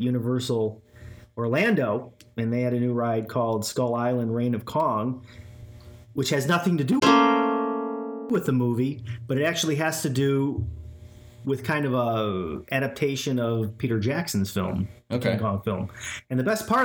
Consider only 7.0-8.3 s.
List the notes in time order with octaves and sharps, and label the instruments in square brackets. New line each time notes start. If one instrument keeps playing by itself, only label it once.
[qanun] A3 A#3 [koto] C#4 C5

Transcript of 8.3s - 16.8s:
with the movie, but it actually has to do with kind of a adaptation of Peter Jackson's film, Okay. King Kong film. And the best part